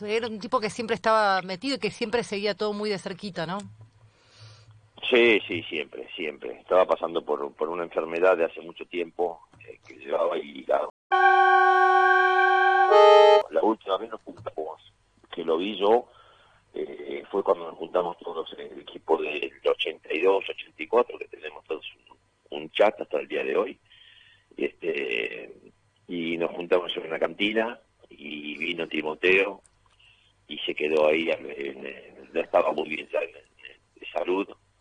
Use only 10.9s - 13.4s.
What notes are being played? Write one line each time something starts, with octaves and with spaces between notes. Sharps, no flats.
F#4 G5
G#4 A4 D#5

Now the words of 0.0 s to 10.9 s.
Era un tipo que siempre estaba metido y que siempre seguía todo muy de cerquita, ¿no? Sí, sí, siempre, siempre. Estaba pasando por, por una enfermedad de hace mucho tiempo eh, que llevaba y la,